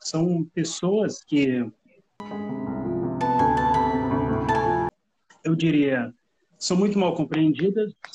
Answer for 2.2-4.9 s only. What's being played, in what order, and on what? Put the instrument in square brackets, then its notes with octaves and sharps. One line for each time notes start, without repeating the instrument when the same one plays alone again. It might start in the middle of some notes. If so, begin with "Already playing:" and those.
Already playing: [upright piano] G#3 [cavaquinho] B5
[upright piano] G#3
C3
C2
F3
C3
[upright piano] B3 [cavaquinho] A5
[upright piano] D2 [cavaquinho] G#5
[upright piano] B3 [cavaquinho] A5
[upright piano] C3 [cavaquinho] B5
[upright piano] C3
D2
A2
[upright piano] A3 [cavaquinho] A5
[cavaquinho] G#5
[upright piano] F3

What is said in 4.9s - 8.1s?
eu diria, são muito mal compreendidas,